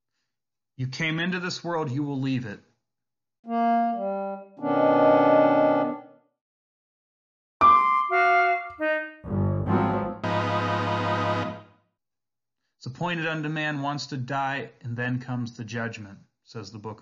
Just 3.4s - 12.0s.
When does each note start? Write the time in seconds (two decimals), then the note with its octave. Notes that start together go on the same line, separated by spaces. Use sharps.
3.46 A#3
3.94 G3
4.59 B2 D#3 B3 C#4 D4
7.61 C6 D6
8.10 F#4 F5
8.78 D#4
9.24 G1
9.68 G#1 F3 F#3 B3 C4
10.24 G#2 F3 B3 D#4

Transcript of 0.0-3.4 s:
You came into this world, you will leave it.